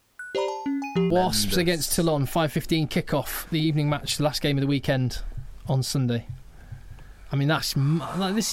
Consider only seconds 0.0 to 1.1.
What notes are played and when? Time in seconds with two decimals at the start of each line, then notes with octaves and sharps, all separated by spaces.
0.19 F#6
0.35 G4 C5 D5 A#5 B5
0.48 A5
0.66 C#4
0.82 G#5 D#7
0.96 F3 G4